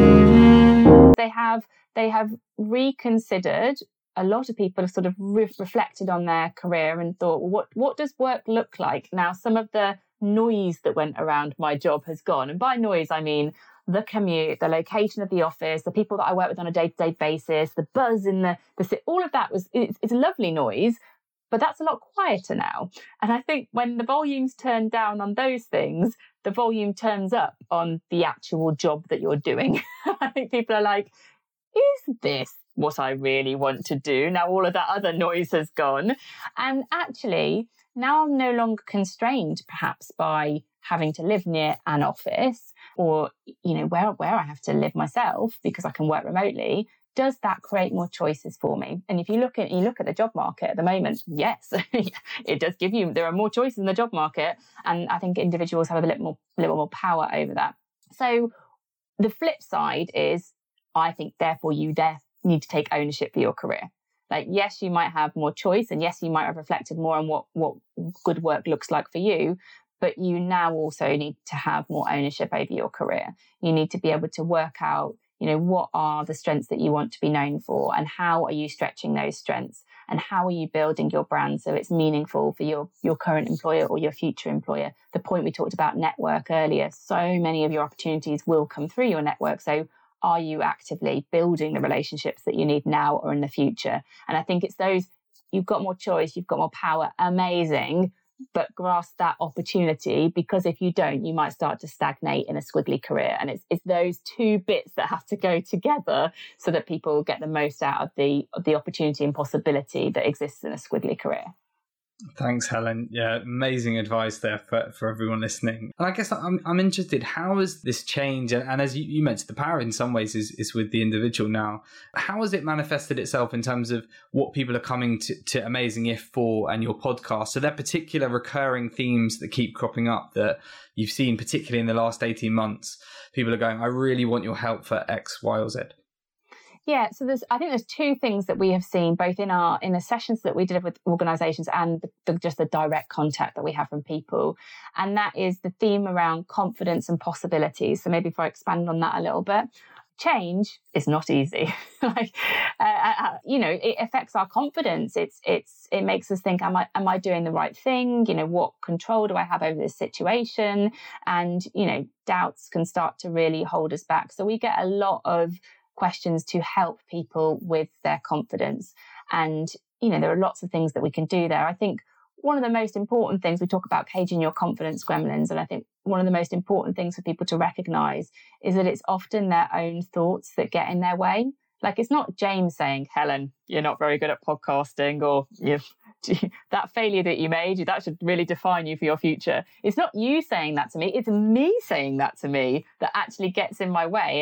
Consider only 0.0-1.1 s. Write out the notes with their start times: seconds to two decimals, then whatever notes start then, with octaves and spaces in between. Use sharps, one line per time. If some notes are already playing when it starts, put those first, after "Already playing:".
Already playing: D#2 C#3 F#3 G#3
0.32 A#3
0.85 D#2 D#3 F#3 C4 F#4